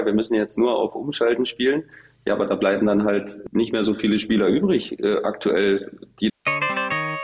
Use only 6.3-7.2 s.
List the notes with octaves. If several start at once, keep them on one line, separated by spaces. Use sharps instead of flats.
D3 C#5 D#5
C5 D5
G3 C4
C5 D5
D#3 C#5 D#5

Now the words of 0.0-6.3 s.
wir müssen jetzt nur auf Umschalten spielen. Ja, aber da bleiben dann halt nicht mehr so viele Spieler übrig äh, aktuell, die